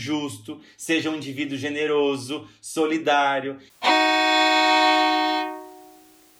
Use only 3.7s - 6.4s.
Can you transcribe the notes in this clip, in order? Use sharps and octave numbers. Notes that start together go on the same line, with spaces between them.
D#4 F#4